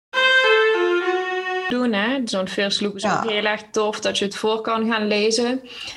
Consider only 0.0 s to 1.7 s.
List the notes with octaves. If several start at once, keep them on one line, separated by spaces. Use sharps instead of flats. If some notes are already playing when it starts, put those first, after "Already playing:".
C5
A4
F4
F#4